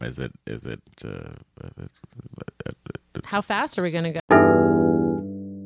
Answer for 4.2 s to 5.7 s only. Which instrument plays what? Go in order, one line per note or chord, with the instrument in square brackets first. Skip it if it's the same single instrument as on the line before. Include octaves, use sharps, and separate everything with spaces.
[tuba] E2 [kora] G2 [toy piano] D#4 A4 E5 [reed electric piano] G4 G#5 F6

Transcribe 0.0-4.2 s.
Is it? Is it? Uh, How fast are we going to go?